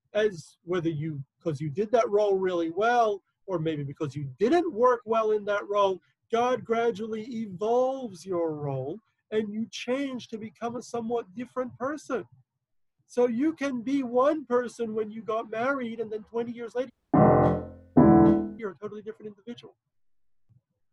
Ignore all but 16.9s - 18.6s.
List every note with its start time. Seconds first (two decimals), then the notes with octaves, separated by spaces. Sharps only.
17.14 F1 F2 D3
17.96 E1 D2 D3 A3 E4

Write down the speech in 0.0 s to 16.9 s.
as whether you, because you did that role really well, or maybe because you didn't work well in that role, God gradually evolves your role and you change to become a somewhat different person. So you can be one person when you got married, and then 20 years later,